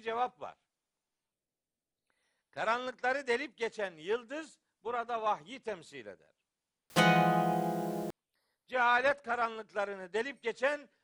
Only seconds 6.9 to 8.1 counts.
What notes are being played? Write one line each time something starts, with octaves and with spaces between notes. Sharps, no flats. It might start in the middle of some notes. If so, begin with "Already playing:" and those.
E3 F3 G#3 D#5 F#5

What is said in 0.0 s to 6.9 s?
cevap var. Karanlıkları delip geçen yıldız burada vahyi temsil eder.